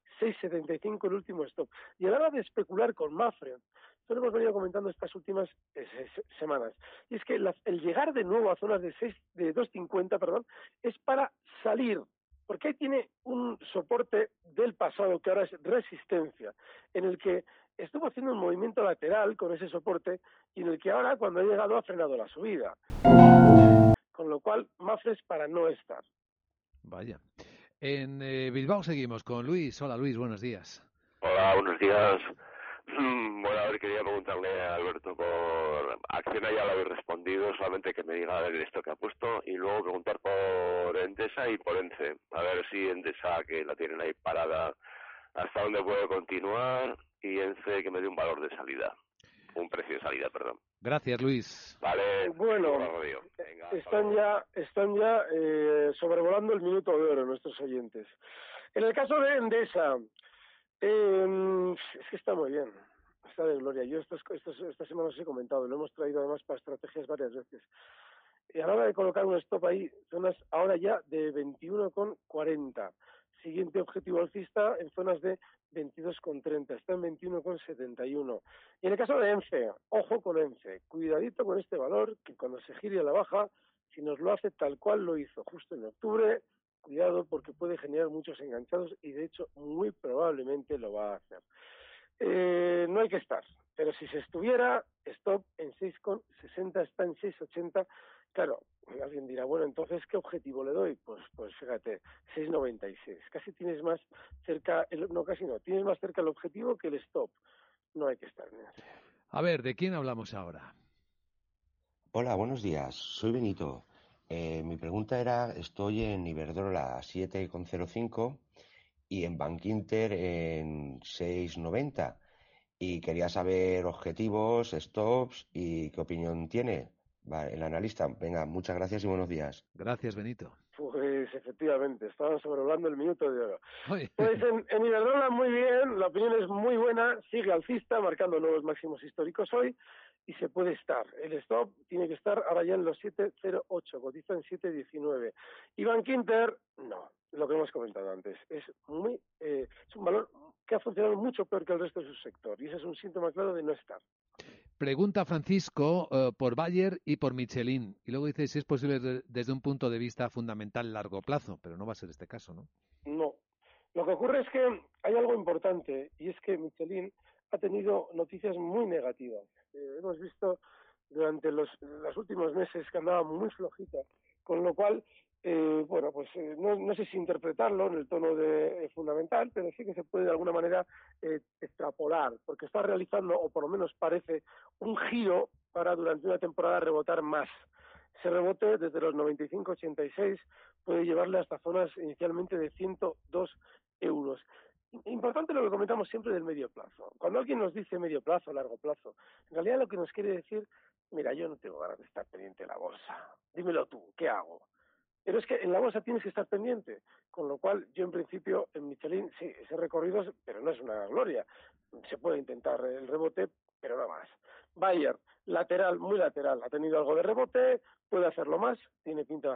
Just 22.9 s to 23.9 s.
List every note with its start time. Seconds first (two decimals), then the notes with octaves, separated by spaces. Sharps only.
23.05 C3 F3 A#3 F5
23.19 F#5
23.31 F5
23.44 A2 A3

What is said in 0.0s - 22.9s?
6,75 el último stop. Y a la hora de especular con Mafre, esto lo hemos venido comentando estas últimas eh, semanas, y es que el llegar de nuevo a zonas de, 6, de 2,50, perdón, es para salir porque ahí tiene un soporte del pasado que ahora es resistencia, en el que estuvo haciendo un movimiento lateral con ese soporte y en el que ahora cuando ha llegado ha frenado la subida,